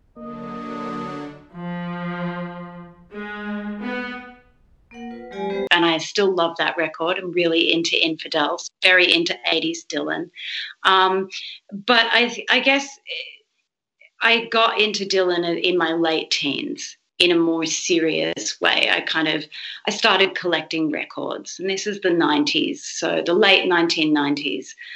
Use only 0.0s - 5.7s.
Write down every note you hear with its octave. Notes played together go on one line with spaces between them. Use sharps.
D3 F#3 A#3 D4 D#5
F3
G#3
B3
A#3 A#4 F#5
F4 B4
F#3 G#3 F4 G4 D5 G#5
G3 B3 G4 B4 C5